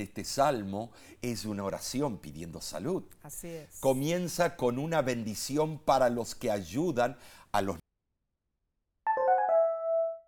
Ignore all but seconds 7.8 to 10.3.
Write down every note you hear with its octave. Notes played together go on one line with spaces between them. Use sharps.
A5
C5
F#5
G#5
E5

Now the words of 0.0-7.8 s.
este salmo es una oración pidiendo salud. Así es. Comienza con una bendición para los que ayudan a los